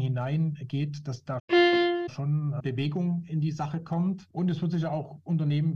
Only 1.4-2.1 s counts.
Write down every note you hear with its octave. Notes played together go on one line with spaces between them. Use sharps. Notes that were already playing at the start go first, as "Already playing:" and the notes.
F4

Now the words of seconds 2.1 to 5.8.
schon Bewegung in die Sache kommt. Und es wird sicher auch Unternehmen